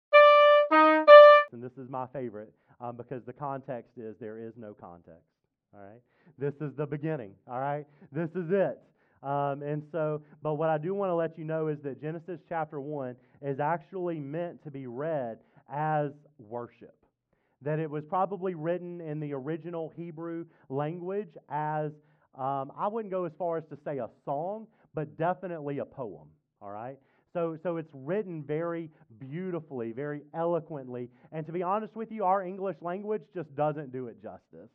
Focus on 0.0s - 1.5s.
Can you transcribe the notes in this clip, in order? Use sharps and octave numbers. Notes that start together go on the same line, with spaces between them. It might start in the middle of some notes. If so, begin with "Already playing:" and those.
D5
D#4
D5